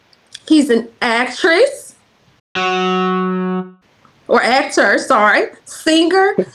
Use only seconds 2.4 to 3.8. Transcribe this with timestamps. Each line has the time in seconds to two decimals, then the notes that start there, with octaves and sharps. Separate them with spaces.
2.56 F#3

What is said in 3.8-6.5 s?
or actor, sorry, singer,